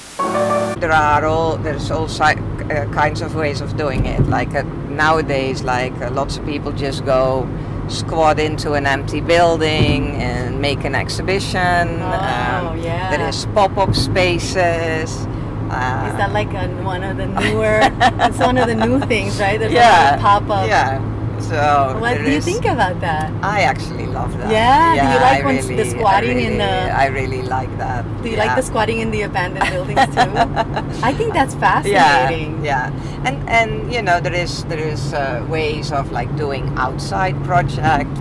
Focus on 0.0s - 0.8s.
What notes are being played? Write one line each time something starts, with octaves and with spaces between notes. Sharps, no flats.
A2 F#3 C#5 C#6
D5 D6
D5 D6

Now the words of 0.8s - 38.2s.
there are all there's all si- uh, kinds of ways of doing it. Like uh, nowadays like uh, lots of people just go squat into an empty building and make an exhibition. Oh, yeah. there is pop-up spaces uh, Is that like a, one of the newer? it's one of the new things, right? There's yeah pop up. yeah so What do you think about that? I actually love that. Yeah? Do you like I when s- the really- squatting in the- I really like that. Do you yeah. like the squatting in the abandoned buildings too? I think that's Yeah, fascinating. yeah, and and you know there is there is uh, ways of like doing outside project,